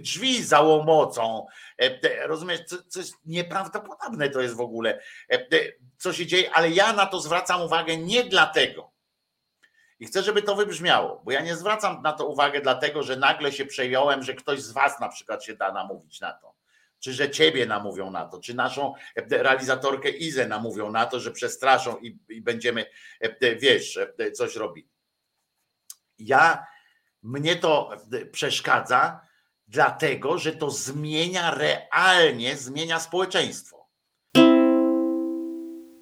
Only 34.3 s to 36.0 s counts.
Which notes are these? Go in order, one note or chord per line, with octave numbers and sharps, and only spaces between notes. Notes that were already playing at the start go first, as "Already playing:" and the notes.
C4 E4